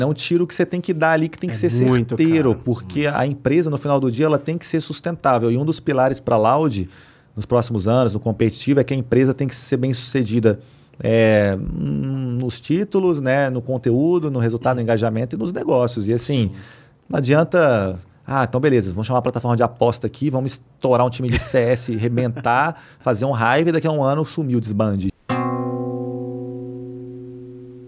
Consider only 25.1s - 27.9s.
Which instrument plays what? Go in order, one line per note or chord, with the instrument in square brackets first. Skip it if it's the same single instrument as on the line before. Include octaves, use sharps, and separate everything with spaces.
[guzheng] B2 B3 C4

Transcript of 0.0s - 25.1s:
É um tiro que você tem que dar ali que tem que É ser certeiro, caro. porque a empresa no final do dia ela tem que ser sustentável. E um dos pilares para a Loud nos próximos anos, no competitivo, é que a empresa tem que ser bem sucedida é, nos títulos, né, no conteúdo, no resultado, no engajamento e nos negócios. E assim, não adianta. Ah, então beleza, vamos chamar uma plataforma de aposta aqui, vamos estourar um time de CS, rebentar, fazer um hype e daqui a um ano sumir o desbande.